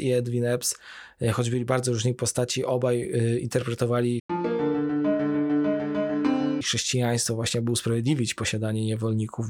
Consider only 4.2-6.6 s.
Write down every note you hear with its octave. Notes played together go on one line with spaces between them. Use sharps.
F3
A#3
D3
D3
D3
G#3
D3
D3
D3
G#3
D3
G#3
D3
C4
D3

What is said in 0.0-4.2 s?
i Edwin Epps, choć byli bardzo różnej postaci, obaj e, interpretowali